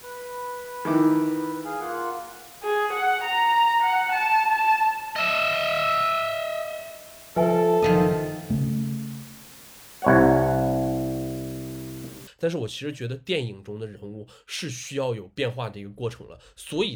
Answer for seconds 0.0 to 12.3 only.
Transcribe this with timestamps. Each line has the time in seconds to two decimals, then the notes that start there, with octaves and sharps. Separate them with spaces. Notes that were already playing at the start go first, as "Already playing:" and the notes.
0.03 B4
0.85 D#3 E3 D6
1.65 G#4 F5 G#5
1.81 A#3 F4 F#5
2.63 G#4
2.93 F#5
3.23 A#5
3.82 F#5
4.12 A5
4.56 A5
5.16 D#5 E5
7.36 F3 A4 B4 E5 G#5
7.82 F#1 D#3 F3 D#5
8.50 C#3 A3
10.02 C2 C#5 F#5